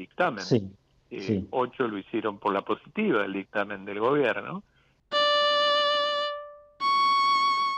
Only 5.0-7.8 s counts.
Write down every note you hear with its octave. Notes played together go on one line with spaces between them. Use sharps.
D5
C#6